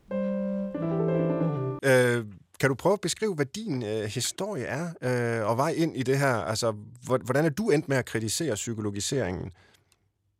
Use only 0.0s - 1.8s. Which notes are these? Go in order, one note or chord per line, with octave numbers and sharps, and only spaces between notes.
G3 C5
E3 D4
E4
G4
A4
C5
E4
D4
D4
E3 D4
D3
C3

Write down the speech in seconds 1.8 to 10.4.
Øh, kan du prøve at beskrive, hvad din øh, historie er, øh, og vej ind i det her? Altså, hvordan er du endt med at kritisere psykologiseringen?